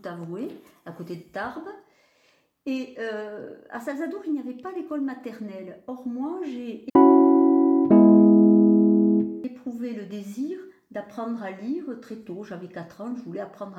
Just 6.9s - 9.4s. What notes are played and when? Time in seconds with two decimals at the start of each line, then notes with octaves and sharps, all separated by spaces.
6.95 C#4 E4 F#4 F#5 B5
7.91 G#3 B3 E4 G#4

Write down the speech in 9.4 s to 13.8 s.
éprouvé le désir d'apprendre à lire très tôt. J'avais 4 ans, je voulais apprendre